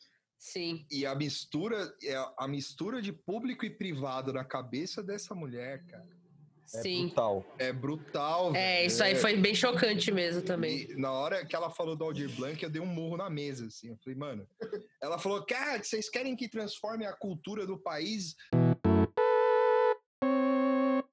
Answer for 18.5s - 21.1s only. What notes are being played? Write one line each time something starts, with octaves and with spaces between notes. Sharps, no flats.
B2 E3
F#2 A3 E4
A4 B4
C4 C#5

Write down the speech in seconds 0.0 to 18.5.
Sim. E a mistura, é a mistura de público e privado na cabeça dessa mulher, cara, É Sim. brutal. é brutal. É, velho. isso aí foi bem chocante mesmo também. E na hora que ela falou do Aldir Blanc, eu dei um murro na mesa, assim. Eu falei, mano. Ela falou, cara, vocês querem que transforme a cultura do país